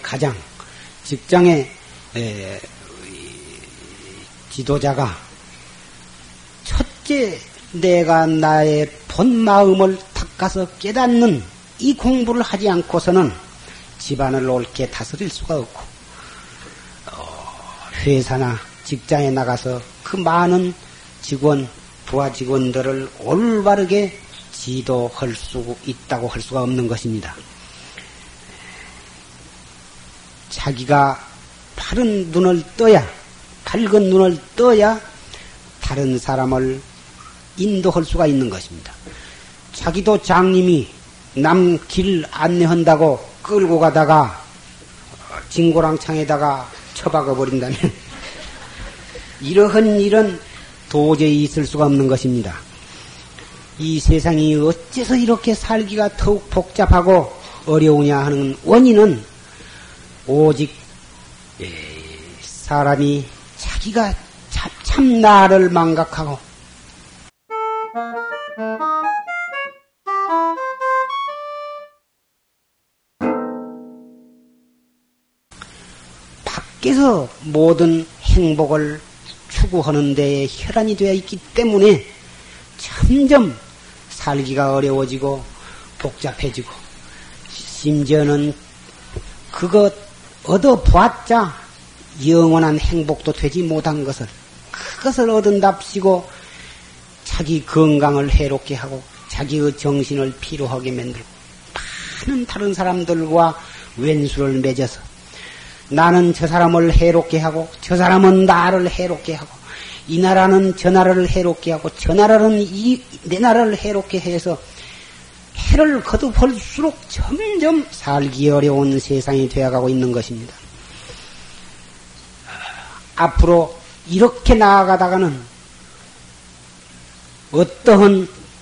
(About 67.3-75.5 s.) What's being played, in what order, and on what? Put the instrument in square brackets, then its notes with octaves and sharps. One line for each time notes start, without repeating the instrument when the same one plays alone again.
[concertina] A4
A#3
A#4
D5
A3
D#4
G#5
F5
C#5
[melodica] G4
E4
C5
C5
C#6
D5
[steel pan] B3 C4 D#4 A4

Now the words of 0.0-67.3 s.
가장, 직장의 에, 지도자가 첫째 내가 나의 본 마음을 닦아서 깨닫는 이 공부를 하지 않고서는 집안을 옳게 다스릴 수가 없고 어, 회사나 직장에 나가서 그 많은 직원, 부하 직원들을 올바르게 지도할 수 있다고 할 수가 없는 것입니다. 자기가 바른 눈을 떠야, 밝은 눈을 떠야 다른 사람을 인도할 수가 있는 것입니다. 자기도 장님이 남길 안내한다고 끌고 가다가 진고랑 창에다가 처박아 버린다면 이러한 일은 도저히 있을 수가 없는 것입니다. 이 세상이 어째서 이렇게 살기가 더욱 복잡하고 어려우냐 하는 원인은 오직 사람이 자기가 참 나를 망각하고